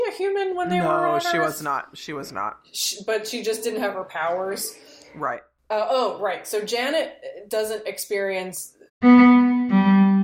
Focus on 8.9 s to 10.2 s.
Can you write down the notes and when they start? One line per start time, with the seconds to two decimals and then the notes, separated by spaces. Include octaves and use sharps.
9.03 B3
9.70 G3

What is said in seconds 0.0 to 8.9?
a human when they were no, on she Earth? was not. She was not. She- but she just didn't have her powers. Right. Uh, oh, right. So Janet doesn't experience